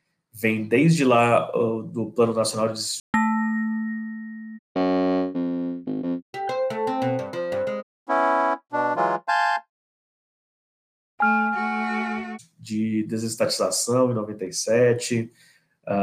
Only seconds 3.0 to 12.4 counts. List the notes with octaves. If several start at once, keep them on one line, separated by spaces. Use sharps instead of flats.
A3 A#6
F#2
F2
G#1
F2
G4
C5
A3
C4
B2
G2
F3
G2
G#3
B3 C#4 E4
B2 D4
E3 F#3 G#3 F4
F5 G#5 A5 C6 G6
A3 G#5 F6
A3 F#4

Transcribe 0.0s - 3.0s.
vem desde lá do Plano Nacional de,